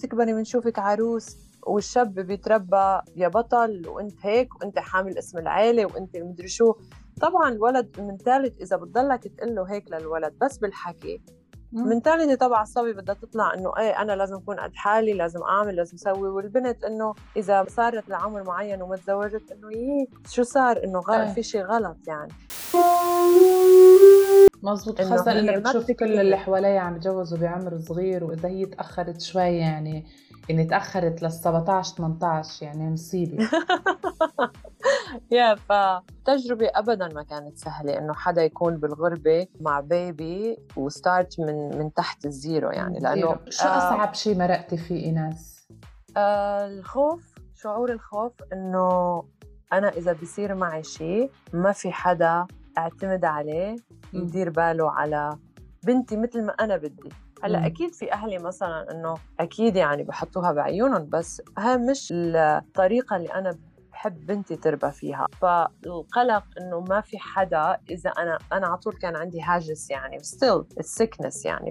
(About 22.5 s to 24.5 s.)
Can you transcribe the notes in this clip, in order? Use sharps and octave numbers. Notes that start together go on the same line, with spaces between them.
F4
F#4
G4